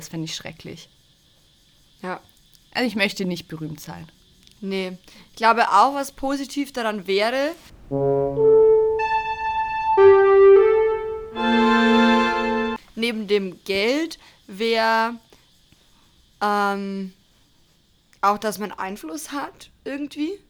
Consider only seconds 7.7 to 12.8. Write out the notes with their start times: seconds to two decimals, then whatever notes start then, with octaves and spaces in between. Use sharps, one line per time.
7.92 C#3
8.37 A4
8.99 A5
9.97 G4
10.56 A4
11.37 A#3 F4 A4 C5 A5